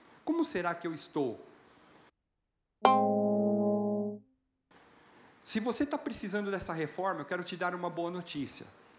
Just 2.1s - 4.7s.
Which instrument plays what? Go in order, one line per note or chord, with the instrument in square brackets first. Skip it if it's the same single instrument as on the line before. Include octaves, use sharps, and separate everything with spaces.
[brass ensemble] A2 G#3 [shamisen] C4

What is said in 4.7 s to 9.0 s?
Se você está precisando dessa reforma, eu quero te dar uma boa notícia.